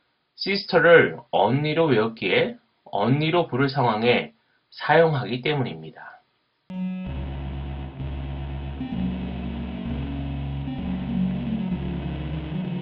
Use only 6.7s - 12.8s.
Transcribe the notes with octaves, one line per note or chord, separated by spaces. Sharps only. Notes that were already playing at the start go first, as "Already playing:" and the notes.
Already playing: F#3
C#2 C3
C#2 C3
C4
C#2 C3 F#3 A#3
C#2 C#3
C4
C#2 C#3 F#3 A#3
F#3 A#3
A#3
A3
F#3
C#2 C#3 F3
D#3
D#3
F#3
C#3 F3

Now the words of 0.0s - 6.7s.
sister를 언니로 외웠기에 언니로 부를 상황에 사용하기 때문입니다.